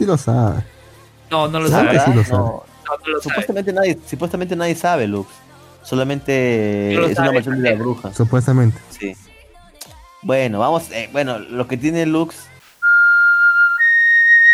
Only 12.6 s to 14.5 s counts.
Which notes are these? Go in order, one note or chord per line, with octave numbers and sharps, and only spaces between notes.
F6
A#6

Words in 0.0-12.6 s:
sí lo sabe. no, no lo sabe. que sí lo No, sabe. No, no lo sabe. supuestamente nadie, supuestamente nadie sabe, Lux. Solamente es una versión de la bruja. Supuestamente. Sí. Bueno, vamos, eh, bueno, lo que tiene Lux